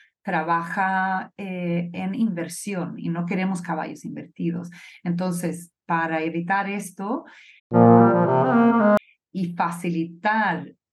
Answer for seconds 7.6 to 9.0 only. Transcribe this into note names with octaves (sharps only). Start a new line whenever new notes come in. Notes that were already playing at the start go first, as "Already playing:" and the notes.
A#2 F3
F3
G3
F3
C3
C4
A#3
A#3
G#3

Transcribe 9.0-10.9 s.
y facilitar